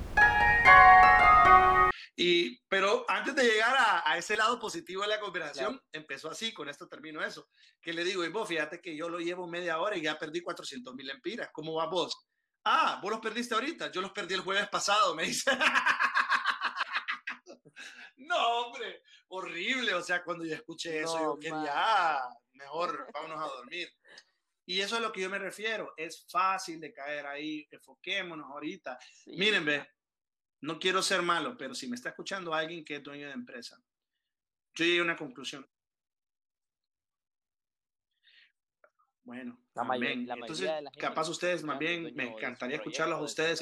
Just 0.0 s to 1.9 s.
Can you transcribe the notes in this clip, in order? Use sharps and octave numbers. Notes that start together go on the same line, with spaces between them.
A#4 G#5
A#5
C#5 F#5 A#5 C6
E6
F5 D#6
F#4 D#5